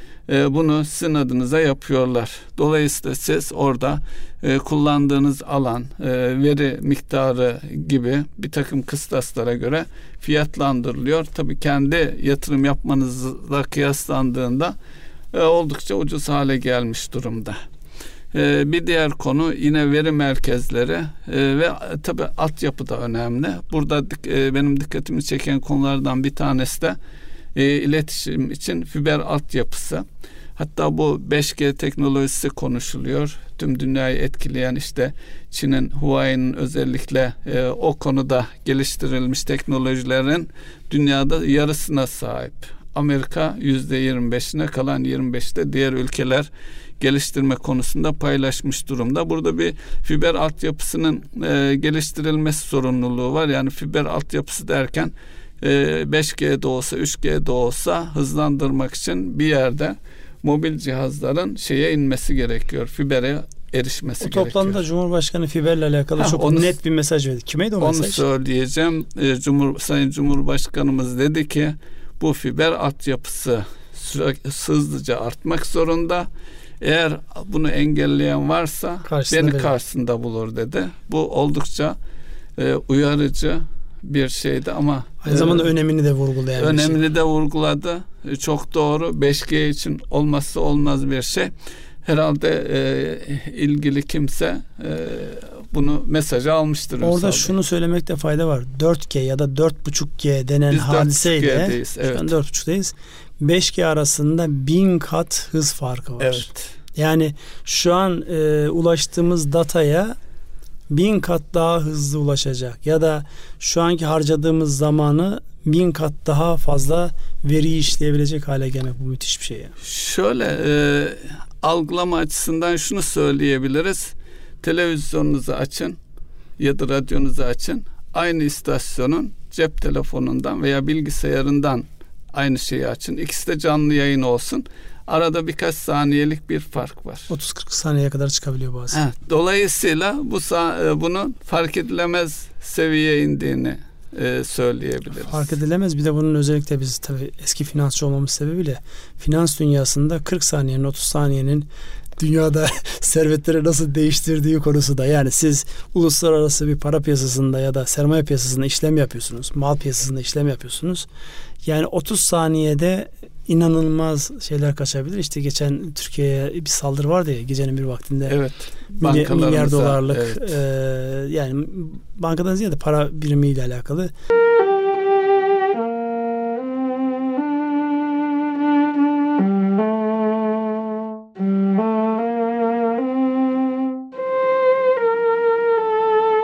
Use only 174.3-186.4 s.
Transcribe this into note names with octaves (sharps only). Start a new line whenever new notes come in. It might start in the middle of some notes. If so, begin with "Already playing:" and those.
Already playing: A#4
G4
G4
A#3
C4
D4
D4
D4
G3
A3
G3
A3
A#3
C4
C5
A#4
A4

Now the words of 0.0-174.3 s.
e, bunu sizin adınıza yapıyorlar. Dolayısıyla siz orada e, kullandığınız alan, e, veri miktarı gibi bir takım kıstaslara göre fiyatlandırılıyor. Tabii kendi yatırım yapmanızla kıyaslandığında e, oldukça ucuz hale gelmiş durumda. Ee, bir diğer konu yine veri merkezleri ee, ve tabi altyapı da önemli. Burada benim dikkatimi çeken konulardan bir tanesi de e, iletişim için fiber altyapısı. Hatta bu 5G teknolojisi konuşuluyor. Tüm dünyayı etkileyen işte Çin'in Huawei'nin özellikle e, o konuda geliştirilmiş teknolojilerin dünyada yarısına sahip. Amerika %25'ine kalan 25'te diğer ülkeler geliştirme konusunda paylaşmış durumda. Burada bir fiber altyapısının e, geliştirilmesi sorumluluğu var. Yani fiber altyapısı derken e, 5G'de olsa 3G'de olsa hızlandırmak için bir yerde mobil cihazların şeye inmesi gerekiyor. Fibere erişmesi o toplamda gerekiyor. Cumhurbaşkanı fiberle alakalı ha, çok onu, net bir mesaj verdi. Kimeydi o onu mesaj? Onu söyleyeceğim. E, Cumhur, Sayın Cumhurbaşkanımız dedi ki bu fiber altyapısı hızlıca artmak zorunda. Eğer bunu engelleyen varsa karşısında beni karşısında bulur dedi. Bu oldukça e, uyarıcı bir şeydi ama aynı zamanda e, önemini de vurgulayan önemini şey. de vurguladı. E, çok doğru. 5G için olmazsa olmaz bir şey. Herhalde e, ilgili kimse e, bunu mesajı almıştır. Orada şunu söylemekte fayda var. 4G ya da 4.5G denen Biz hadiseyle evet. şu an 4.5'teyiz. 5G arasında bin kat hız farkı var. Evet. Yani şu an e, ulaştığımız dataya bin kat daha hızlı ulaşacak ya da şu anki harcadığımız zamanı bin kat daha fazla veriyi işleyebilecek hale gelmek bu müthiş bir şey. Yani. Şöyle e, algılama açısından şunu söyleyebiliriz. Televizyonunuzu açın ya da radyonuzu açın. Aynı istasyonun cep telefonundan veya bilgisayarından aynı şeyi açın. İkisi de canlı yayın olsun. Arada birkaç saniyelik bir fark var. 30-40 saniyeye kadar çıkabiliyor bazen. Evet, dolayısıyla bu e, bunun fark edilemez seviyeye indiğini e, söyleyebiliriz. Fark edilemez. Bir de bunun özellikle biz tabii eski finansçı olmamız sebebiyle finans dünyasında 40 saniyenin 30 saniyenin dünyada servetleri nasıl değiştirdiği konusu da yani siz uluslararası bir para piyasasında ya da sermaye piyasasında işlem yapıyorsunuz. Mal piyasasında işlem yapıyorsunuz. Yani 30 saniyede inanılmaz şeyler kaçabilir. İşte geçen Türkiye'ye bir saldırı vardı ya gecenin bir vaktinde. Evet. Milyar, milyar dolarlık evet. e, yani bankadan ziyade para birimiyle alakalı.